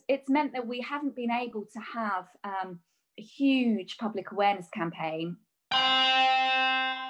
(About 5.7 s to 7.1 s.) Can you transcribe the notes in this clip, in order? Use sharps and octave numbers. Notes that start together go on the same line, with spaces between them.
G5 C6